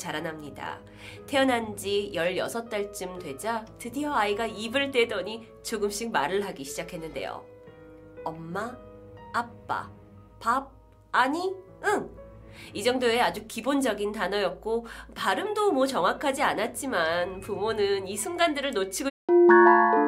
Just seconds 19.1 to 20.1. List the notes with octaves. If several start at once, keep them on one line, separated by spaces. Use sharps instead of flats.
F4
A3 A#5 C#6 F#6 G#6 A6
F5 A5 B5
D4 A4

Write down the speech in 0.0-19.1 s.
자라납니다. 태어난 지 16달쯤 되자 드디어 아이가 입을 떼더니 조금씩 말을 하기 시작했는데요. 엄마, 아빠, 밥, 아니, 응, 이 정도의 아주 기본적인 단어였고 발음도 뭐 정확하지 않았지만 부모는 이 순간들을 놓치고